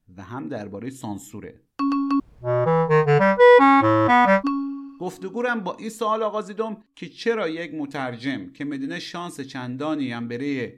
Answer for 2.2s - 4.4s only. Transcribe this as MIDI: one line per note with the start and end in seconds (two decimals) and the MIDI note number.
2.41 2.65 47
2.66 2.83 52
2.89 3.00 51
3.07 3.17 50
3.20 3.32 55
3.39 3.56 71
3.60 3.78 61
3.82 4.05 45
4.08 4.23 59
4.26 4.36 55